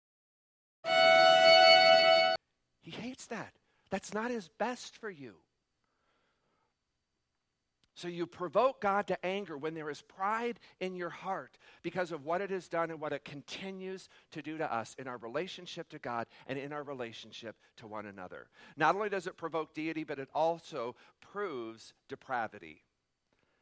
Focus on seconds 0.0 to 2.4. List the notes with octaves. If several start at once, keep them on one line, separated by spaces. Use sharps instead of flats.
E5 F#5